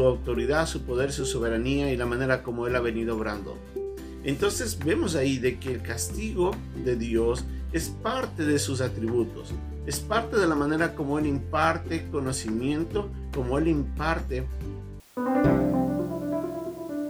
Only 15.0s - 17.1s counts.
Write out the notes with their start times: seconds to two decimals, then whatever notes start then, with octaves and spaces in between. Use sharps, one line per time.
15.17 B3
15.26 C4
15.35 D4
15.44 C2 C3 F3 E4
15.58 D4
15.74 C4
15.88 D4
15.99 F4
16.10 E4
16.21 D4
16.32 E4
16.43 F4
16.55 E4
16.66 F4
16.77 E4
16.89 D4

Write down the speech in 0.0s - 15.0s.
autoridad, su poder, su soberanía y la manera como él ha venido obrando. Entonces vemos ahí de que el castigo de Dios es parte de sus atributos, es parte de la manera como Él imparte conocimiento, como Él imparte